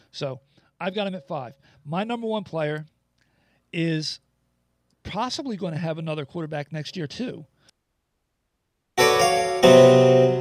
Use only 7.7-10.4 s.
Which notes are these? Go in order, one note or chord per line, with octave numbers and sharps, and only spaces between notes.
F#4 A4 B4 C#5 D5
C#5 F5
C3 F#3 B3 C4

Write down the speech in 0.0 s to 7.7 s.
So I've got him at five. My number one player is possibly going to have another quarterback next year too,